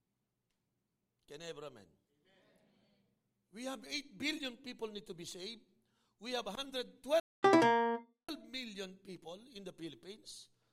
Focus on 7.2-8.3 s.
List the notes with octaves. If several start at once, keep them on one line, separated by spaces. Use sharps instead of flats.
G4
E4
A#3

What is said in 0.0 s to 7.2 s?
Can I amen? We have 8 billion people need to be saved. We have 112